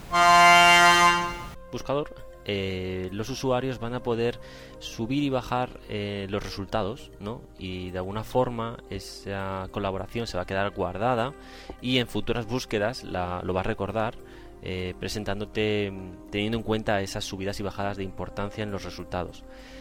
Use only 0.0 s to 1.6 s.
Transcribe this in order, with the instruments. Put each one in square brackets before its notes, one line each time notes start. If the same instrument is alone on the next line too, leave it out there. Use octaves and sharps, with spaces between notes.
[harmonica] F3 F5 C6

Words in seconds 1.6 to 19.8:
buscador eh, los usuarios van a poder subir y bajar eh, los resultados, ¿no? Y de alguna forma esa colaboración se va a quedar guardada y en futuras búsquedas la, lo va a recordar eh, presentándote teniendo en cuenta esas subidas y bajadas de importancia en los resultados.